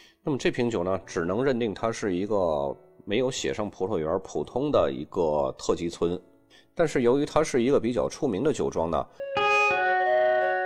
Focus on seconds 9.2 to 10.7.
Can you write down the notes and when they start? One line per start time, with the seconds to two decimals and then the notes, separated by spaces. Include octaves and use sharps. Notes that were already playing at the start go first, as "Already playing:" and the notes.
Already playing: C#5
9.37 G#4
9.71 F#4
9.98 C#5
10.05 D#5
10.40 C#5